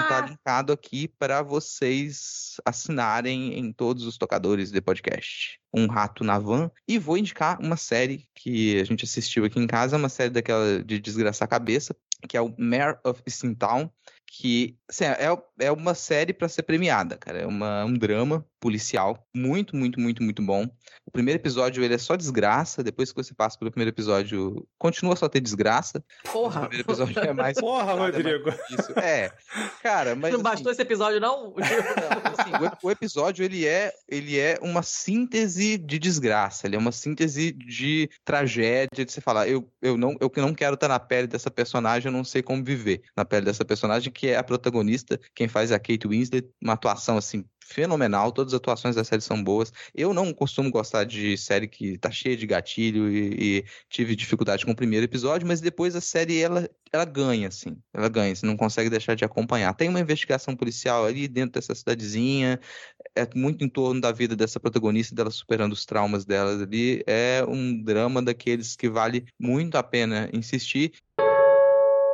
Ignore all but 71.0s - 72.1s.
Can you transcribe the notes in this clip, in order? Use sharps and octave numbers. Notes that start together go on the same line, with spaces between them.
A4 C#5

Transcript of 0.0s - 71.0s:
tá linkado aqui para vocês assinarem em todos os tocadores de podcast. Um Rato na Van. E vou indicar uma série que a gente assistiu aqui em casa, uma série daquela de desgraçar a cabeça, que é o Mayor of Eastontown, que assim, é, é uma série para ser premiada, cara. É uma, um drama policial muito, muito, muito, muito bom. O primeiro episódio ele é só desgraça, depois que você passa pelo primeiro episódio, continua só ter desgraça. O Porra. primeiro episódio é mais Porra, é Rodrigo. Isso. É, cara, mas não assim, bastou esse episódio, não? assim, o, o episódio ele é, ele é uma síntese de desgraça, ele é uma síntese de tragédia, de você falar, eu, eu, não, eu que não quero estar na pele dessa personagem, eu não sei como viver na pele dessa personagem, que é a protagonista, quem faz é a Kate Winslet, uma atuação assim fenomenal, todas as atuações da série são boas. Eu não costumo gostar de série que tá cheia de gatilho e, e tive dificuldade com o primeiro episódio, mas depois a série ela, ela ganha, assim. Ela ganha, você não consegue deixar de acompanhar. Tem uma investigação policial ali dentro dessa cidadezinha, é muito em torno da vida dessa protagonista, dela superando os traumas delas ali. É um drama daqueles que vale muito a pena insistir.